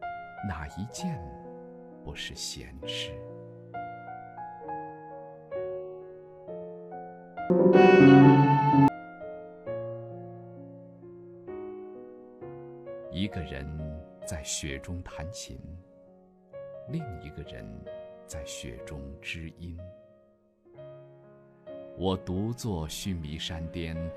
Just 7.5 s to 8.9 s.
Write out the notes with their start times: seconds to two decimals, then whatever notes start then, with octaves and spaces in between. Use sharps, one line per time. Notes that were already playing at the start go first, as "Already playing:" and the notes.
Already playing: F3 F#3
7.59 G3
7.75 G3 F#4
8.00 C#3
8.23 D3 A4
8.73 C#3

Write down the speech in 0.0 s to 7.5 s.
哪一件不是闲事？